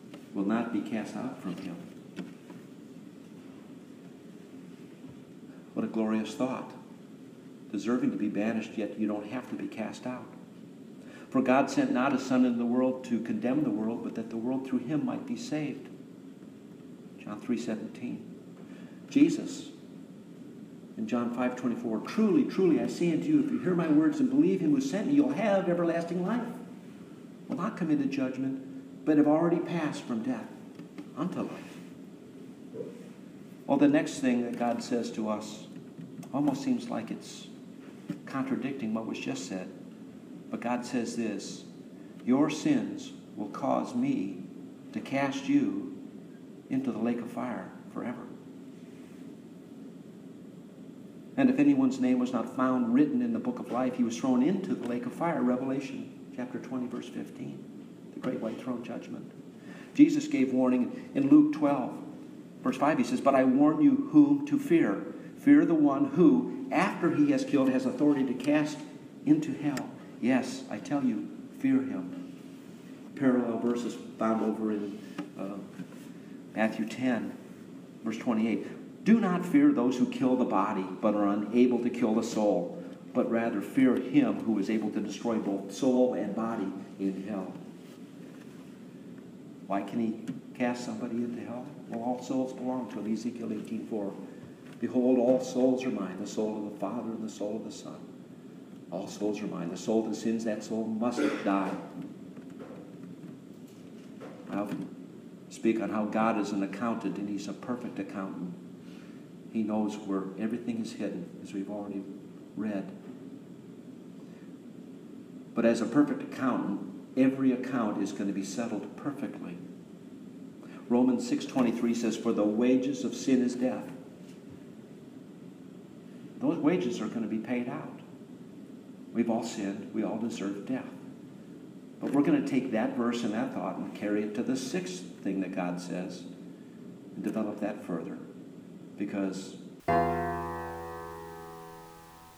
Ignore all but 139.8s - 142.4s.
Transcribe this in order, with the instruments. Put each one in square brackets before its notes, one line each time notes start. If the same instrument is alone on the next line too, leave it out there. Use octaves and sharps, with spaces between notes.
[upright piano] E2 [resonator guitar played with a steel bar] F4 F5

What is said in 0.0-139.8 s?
will not be cast out from him. What a glorious thought. Deserving to be banished, yet you don't have to be cast out. For God sent not his Son into the world to condemn the world, but that the world through him might be saved. John 3.17. Jesus, in John 5.24, Truly, truly, I say unto you, if you hear my words and believe him who sent me, you'll have everlasting life. Will not come into judgment, but have already passed from death unto life. Well, the next thing that God says to us almost seems like it's contradicting what was just said. But God says this Your sins will cause me to cast you into the lake of fire forever. And if anyone's name was not found written in the book of life, he was thrown into the lake of fire. Revelation chapter 20, verse 15. The great white throne judgment. Jesus gave warning in Luke 12, verse 5. He says, But I warn you whom to fear. Fear the one who, after he has killed, has authority to cast into hell. Yes, I tell you, fear him. Parallel verses found over in uh, Matthew 10, verse 28. Do not fear those who kill the body, but are unable to kill the soul, but rather fear him who is able to destroy both soul and body in hell. Why can he cast somebody into hell? Well, all souls belong to him. Ezekiel 18.4. Behold, all souls are mine, the soul of the Father and the soul of the Son. All souls are mine. The soul that sins, that soul must die. I often speak on how God is an accountant and He's a perfect accountant. He knows where everything is hidden, as we've already read. But as a perfect accountant, every account is going to be settled perfectly. Romans 6:23 says for the wages of sin is death. Those wages are going to be paid out. We've all sinned. We all deserve death. But we're going to take that verse and that thought and carry it to the sixth thing that God says and develop that further. Because